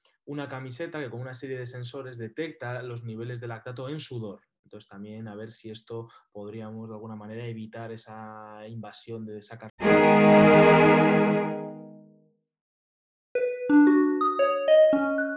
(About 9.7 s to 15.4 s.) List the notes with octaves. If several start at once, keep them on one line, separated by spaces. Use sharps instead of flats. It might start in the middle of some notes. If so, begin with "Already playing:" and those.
D#3 G#3 B3 G#4 A#4
B4
D4
F#4
D#6
C#5
D#5
C#4
F#6